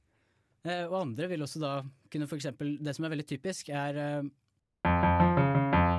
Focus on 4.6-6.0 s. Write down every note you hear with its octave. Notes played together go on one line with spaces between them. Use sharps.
F2
F2
F3
C#3
C#3
F2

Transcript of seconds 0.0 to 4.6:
Eh, og andre vil også da kunne f.eks. Det som er veldig typisk, er eh,